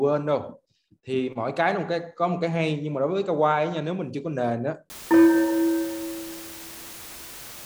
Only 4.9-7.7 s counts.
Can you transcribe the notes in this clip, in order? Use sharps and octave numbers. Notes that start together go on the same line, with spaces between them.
E4 C#5